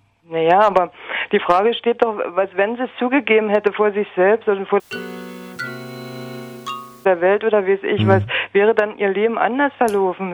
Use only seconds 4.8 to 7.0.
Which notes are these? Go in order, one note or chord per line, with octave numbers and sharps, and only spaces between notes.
F#3 B3 G4 A4 F#6
C3 A#3 F#4 F6 F#6 B6
C#6 D#6 F7